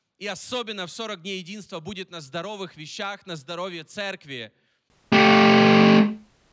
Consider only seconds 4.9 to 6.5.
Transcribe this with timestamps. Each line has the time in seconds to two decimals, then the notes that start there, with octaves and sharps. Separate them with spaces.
5.12 A3 G4